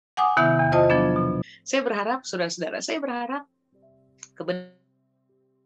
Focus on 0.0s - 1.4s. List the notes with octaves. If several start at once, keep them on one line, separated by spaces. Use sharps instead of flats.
F#5 G#5 D6 D#6
C3 D#3 B3 E4 E5 G6
E2
F4 C5 D#5 A5 D#6
F3 F#3 B3 D4
B2